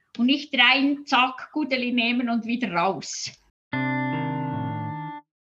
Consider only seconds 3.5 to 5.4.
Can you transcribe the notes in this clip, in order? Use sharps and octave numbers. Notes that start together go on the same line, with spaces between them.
C3 D4
D#3
A2